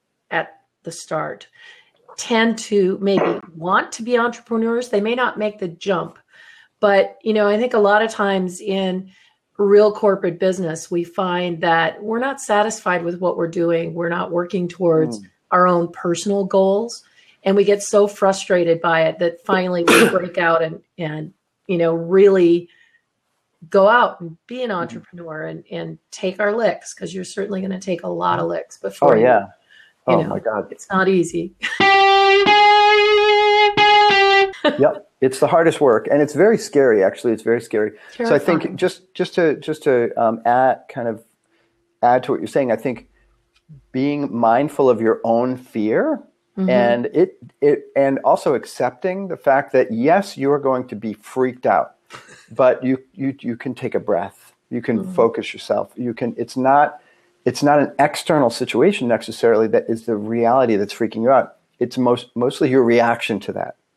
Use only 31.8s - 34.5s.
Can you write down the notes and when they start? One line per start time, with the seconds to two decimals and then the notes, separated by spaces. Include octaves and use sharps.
31.81 G4
32.47 G#4
33.78 G#4
34.11 G4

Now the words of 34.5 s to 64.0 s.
yep, it's the hardest work, and it's very scary. Actually, it's very scary. Terrifying. So I think just just to just to um, add kind of add to what you're saying, I think being mindful of your own fear mm-hmm. and it it and also accepting the fact that yes, you are going to be freaked out, but you you you can take a breath. You can mm-hmm. focus yourself. You can. It's not. It's not an external situation necessarily that is the reality that's freaking you out. It's most mostly your reaction to that